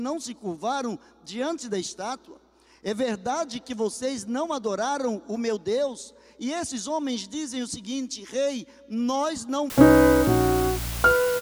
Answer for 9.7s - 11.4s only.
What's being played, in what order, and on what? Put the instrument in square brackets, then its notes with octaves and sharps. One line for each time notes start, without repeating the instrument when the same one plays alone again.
[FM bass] C2 [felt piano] C#4 D#4 [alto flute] B4
[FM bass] A#1 [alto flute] F#4
[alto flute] B4 [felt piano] F6